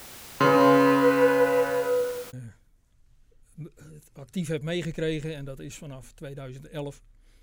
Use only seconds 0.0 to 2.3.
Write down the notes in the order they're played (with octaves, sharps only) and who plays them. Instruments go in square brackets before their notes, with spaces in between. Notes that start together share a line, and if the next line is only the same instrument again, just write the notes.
[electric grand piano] C#3 [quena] B4 [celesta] C6